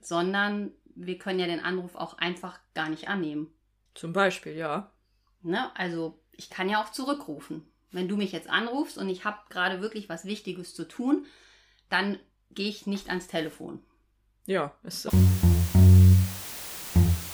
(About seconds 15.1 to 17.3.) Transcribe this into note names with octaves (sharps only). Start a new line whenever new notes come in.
F#2
F2
F#2
F2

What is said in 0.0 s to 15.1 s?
sondern wir können ja den Anruf auch einfach gar nicht annehmen. Zum Beispiel, ja. Ne? Also ich kann ja auch zurückrufen. Wenn du mich jetzt anrufst und ich habe gerade wirklich was Wichtiges zu tun, dann gehe ich nicht ans Telefon. Ja, ist so.